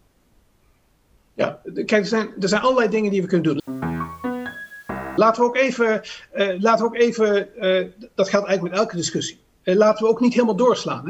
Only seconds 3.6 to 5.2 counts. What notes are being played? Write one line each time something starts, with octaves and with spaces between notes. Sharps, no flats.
C3
E2
C#6
B3
G#6
C2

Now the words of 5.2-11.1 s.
Laten we ook even, uh, laten we ook even uh, dat geldt eigenlijk met elke discussie. laten we ook niet helemaal doorslaan.